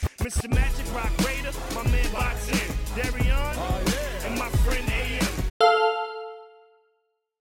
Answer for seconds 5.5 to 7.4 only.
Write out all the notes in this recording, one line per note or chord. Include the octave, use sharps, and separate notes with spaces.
A4 F5 F6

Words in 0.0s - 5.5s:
Mr. Magic Roc Raida, my man Boxin, Darion, oh, and my friend AM.